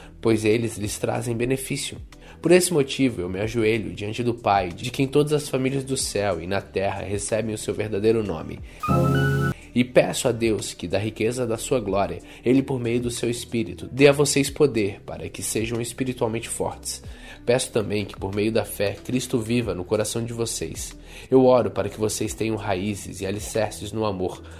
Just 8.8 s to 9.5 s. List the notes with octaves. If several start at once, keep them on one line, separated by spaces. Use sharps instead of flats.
D#6
F2 C#3 F3 G#3 C4 E6
F#6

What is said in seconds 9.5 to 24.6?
e peço a Deus que, da riqueza da sua glória, Ele, por meio do seu Espírito, dê a vocês poder para que sejam espiritualmente fortes. Peço também que, por meio da fé, Cristo viva no coração de vocês. Eu oro para que vocês tenham raízes e alicerces no amor,